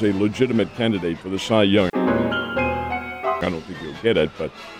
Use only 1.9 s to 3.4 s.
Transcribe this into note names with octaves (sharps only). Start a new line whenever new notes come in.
F#3 C4 D#4 G4 G#4
E2 A#2 G#3 B4 C#5
F6 F#7 G7
E1 B2 C5 G#5 C7 D#7
F#5 C#7
G4 E5 F#5 C6 D#6